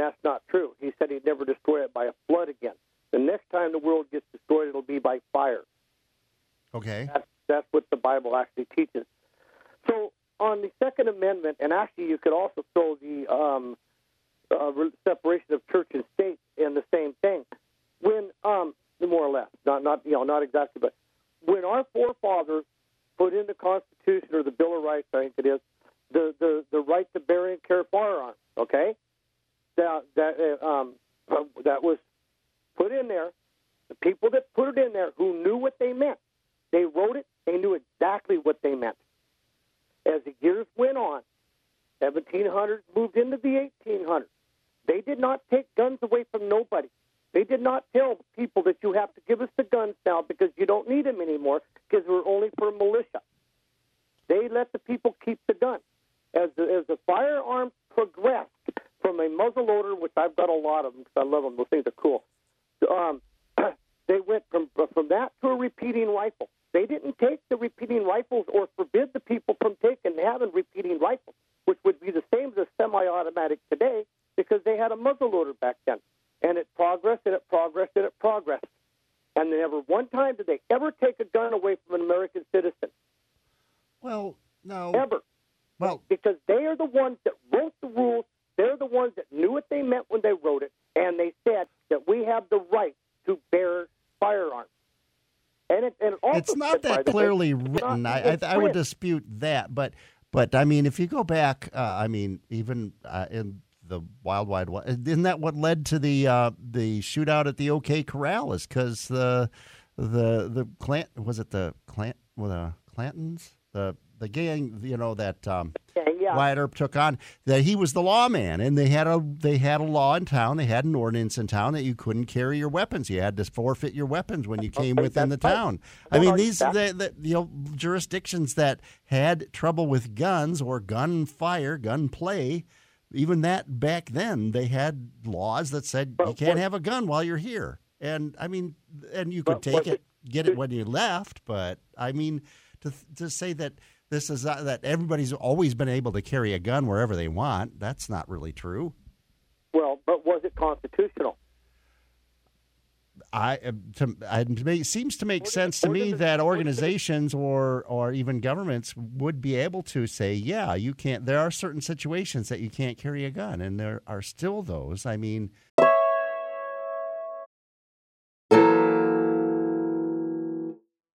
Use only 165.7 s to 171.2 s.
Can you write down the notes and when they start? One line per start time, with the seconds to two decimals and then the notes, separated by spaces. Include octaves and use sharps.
165.78 C#5 E5
168.51 E3 F#3 A#3 A4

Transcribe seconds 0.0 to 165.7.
That's not true. He said He'd never destroy it by a flood again. The next time the world gets destroyed, it'll be by fire. Okay. That's, that's what the Bible actually teaches. So on the Second Amendment, and actually you could also throw the um, uh, separation of church and state in the same thing. When, um, more or less, not not you know not exactly, but when our forefathers put in the Constitution or the Bill of Rights, I think it is, the the, the right to bear and carry firearms. Okay, that that uh, um, that was put in there. The people that put it in there who knew what they meant they wrote it, they knew exactly what they meant. As the years went on, 1700s moved into the 1800s. They did not take guns away from nobody. They did not tell people that you have to give us the guns now because you don't need them anymore because we're only for militia. They let the people keep the gun. As the, as the firearms progressed from a muzzle loader, which I've got a lot of them because I love them, those things are cool. Um, they went from from that to a repeating rifle. They didn't take the repeating rifles or forbid the people from taking having repeating rifles, which would be the same as a semi-automatic today, because they had a muzzleloader back then, and it progressed and it progressed and it progressed, and never one time did they ever take a gun away from an American citizen. Well, no, ever. Well, because they are the ones that wrote the rules. They're the ones that knew what they meant when they wrote it, and they said that we have the right to bear firearms. And it, and it's not that clearly way, written. I, I, I, would dispute that, but but I mean, if you go back, uh, I mean, even uh, in the Wild Wild West, isn't that what led to the uh, the shootout at the OK Corral? Is because the the the Clant was it the Clant well, the Clantons the the gang, you know that um, yeah. Wyatt Earp took on, that he was the lawman, and they had a they had a law in town, they had an ordinance in town that you couldn't carry your weapons, you had to forfeit your weapons when you came okay, within the town. Right. I mean, these the, the, you know jurisdictions that had trouble with guns or gun fire, gun play. Even that back then, they had laws that said you can't have a gun while you're here. And I mean, and you could take it, get it when you left. But I mean, to to say that this is uh, that everybody's always been able to carry a gun wherever they want. That's not really true. Well, but was it constitutional? I, uh, to, it seems to make sense to me that organizations or or even governments would be able to say, yeah, you can't. There are certain situations that you can't carry a gun, and there are still those. I mean,